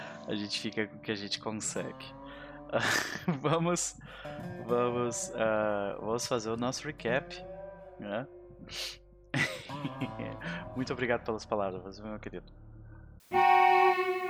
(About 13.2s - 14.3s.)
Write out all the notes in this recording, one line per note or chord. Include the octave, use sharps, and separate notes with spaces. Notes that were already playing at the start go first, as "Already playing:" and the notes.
F#4 F#5 G5 A#5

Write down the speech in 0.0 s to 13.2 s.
A gente fica com o que a gente consegue. vamos vamos uh, vamos fazer o nosso recap, né? Muito obrigado pelas palavras, meu querido.